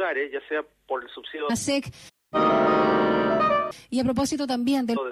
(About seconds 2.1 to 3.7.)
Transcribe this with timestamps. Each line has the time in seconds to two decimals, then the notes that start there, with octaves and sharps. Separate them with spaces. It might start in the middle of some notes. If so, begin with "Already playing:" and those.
2.34 D2 C3 D#3 G3 A#3 D#5
2.49 E5
2.66 D#5
2.80 D5
3.29 E5
3.39 D#5
3.49 D5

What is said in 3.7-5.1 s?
y a propósito también de